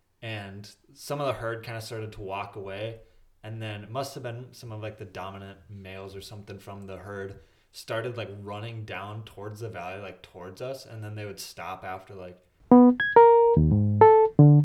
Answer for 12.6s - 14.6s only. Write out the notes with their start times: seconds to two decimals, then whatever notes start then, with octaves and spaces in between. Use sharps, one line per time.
12.72 B3
13.00 G#6
13.16 A#4
13.57 D#2
13.72 G#2
14.01 A4
14.39 D3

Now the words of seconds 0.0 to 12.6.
And some of the herd kind of started to walk away. And then it must have been some of like the dominant males or something from the herd started like running down towards the valley, like towards us. And then they would stop after like